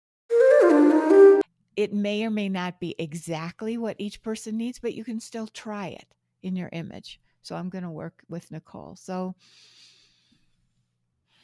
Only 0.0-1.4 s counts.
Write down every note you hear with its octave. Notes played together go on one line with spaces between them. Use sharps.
A#4
C5
D5
F4
D4
D#4
G4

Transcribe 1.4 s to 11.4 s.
It may or may not be exactly what each person needs, but you can still try it in your image. So I'm going to work with Nicole. So,